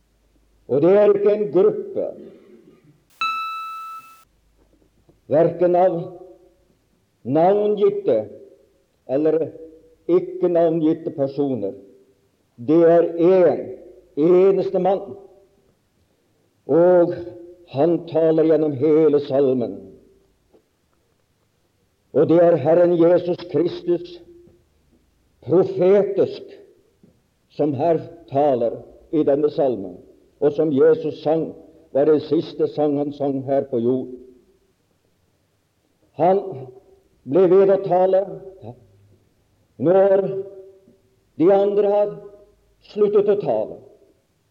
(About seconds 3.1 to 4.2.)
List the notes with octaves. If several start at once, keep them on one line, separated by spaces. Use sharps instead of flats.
E6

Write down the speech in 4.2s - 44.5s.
verken av navngitte eller ikke navngitte personer. Det er én, eneste mann. Og han taler gjennom hele salmen. Og det er Herren Jesus Kristus, profetisk, som her taler i denne salmen, og som Jesus sang, var det siste sang han sang her på jord. Han ble ved å tale når de andre har sluttet å tale.